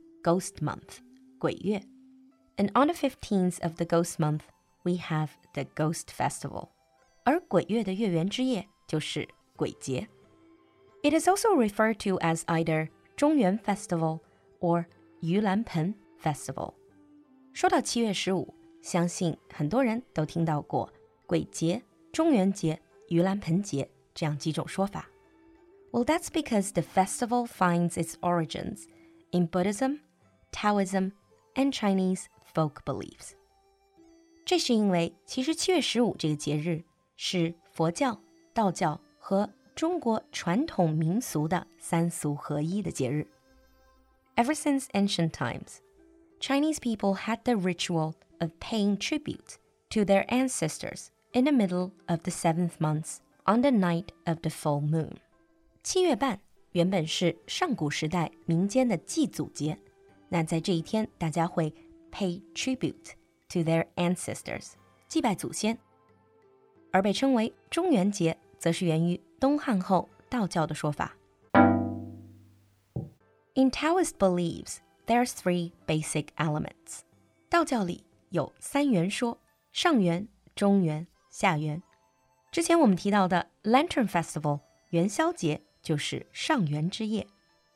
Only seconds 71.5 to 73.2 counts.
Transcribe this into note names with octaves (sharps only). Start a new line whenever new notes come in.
G2 B3 C#4 D#4 E4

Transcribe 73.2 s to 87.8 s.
In Taoist beliefs, there are three basic elements. 道教里有三元说：上元、中元、下元。之前我们提到的 Lantern Festival 元宵节就是上元之夜。